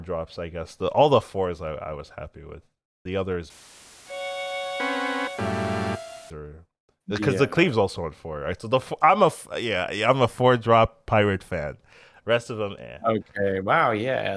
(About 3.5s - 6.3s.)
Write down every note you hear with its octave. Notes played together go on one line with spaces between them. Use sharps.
C#5 F#5
C4 C#4 B4
F#2 A2 G3 E5 F5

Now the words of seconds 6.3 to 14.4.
are because yeah. the Cleave's also on four, right? So the I'm a yeah, yeah I'm a four drop pirate fan. Rest of them, eh. Okay. Wow. Yeah,